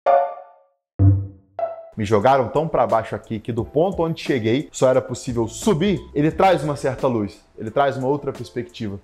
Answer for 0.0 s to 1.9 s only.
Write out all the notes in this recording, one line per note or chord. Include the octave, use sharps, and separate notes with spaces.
C#5 D#5 F5 F#5 A5 D6
G2
E5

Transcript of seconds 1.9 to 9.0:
me jogaram tão para baixo aqui que do ponto onde cheguei só era possível subir, ele traz uma certa luz, ele traz uma outra perspectiva.